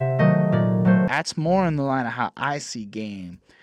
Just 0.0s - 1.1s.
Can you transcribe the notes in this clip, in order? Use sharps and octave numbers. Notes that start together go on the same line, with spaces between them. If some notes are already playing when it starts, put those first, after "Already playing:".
Already playing: C3 E5 F#5
D#3 F#3 A3 D#5
A#2 D5
F#3 A3 C5